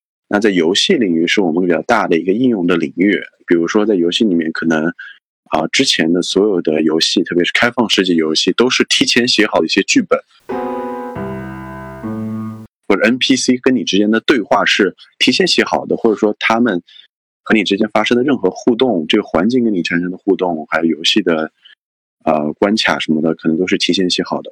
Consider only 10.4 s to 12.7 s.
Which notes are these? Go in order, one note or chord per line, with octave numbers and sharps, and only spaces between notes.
B3 C4 F#4 G#4 B4
C2
A2